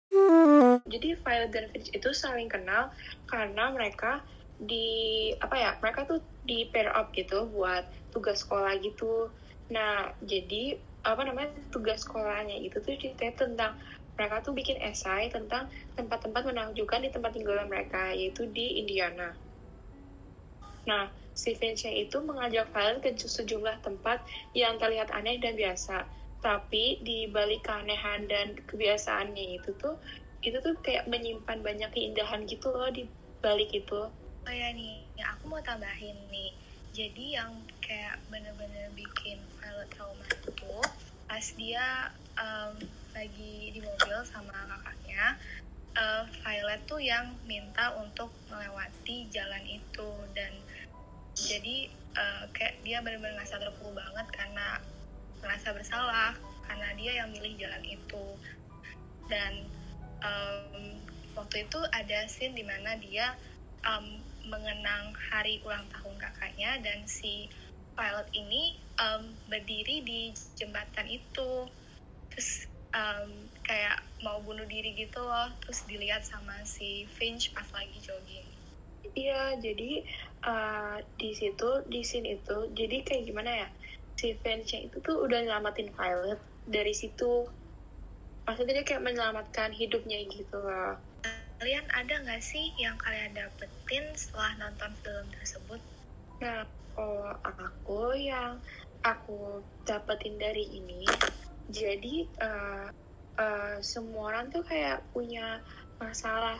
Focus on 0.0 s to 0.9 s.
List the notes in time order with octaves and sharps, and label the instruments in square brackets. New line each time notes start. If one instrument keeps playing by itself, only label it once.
[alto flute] G4
E4
D4
B3